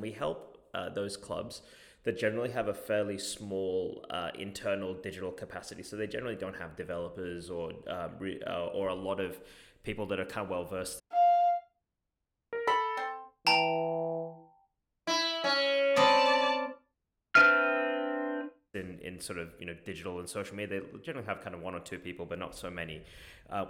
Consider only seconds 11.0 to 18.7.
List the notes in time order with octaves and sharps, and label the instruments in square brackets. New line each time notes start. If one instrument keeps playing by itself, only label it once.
[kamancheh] F5
[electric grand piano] A#4
[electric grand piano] A4 [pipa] B5
[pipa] C4
[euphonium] E3 [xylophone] G5 A5 A#5
[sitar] E4
C#4
[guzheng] C4 D#5 B5 [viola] D5 A5
[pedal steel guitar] C4 D4 B4 E5 F6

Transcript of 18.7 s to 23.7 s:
in, in sort of you know digital and social media. They generally have kind of one or two people, but not so many. Uh,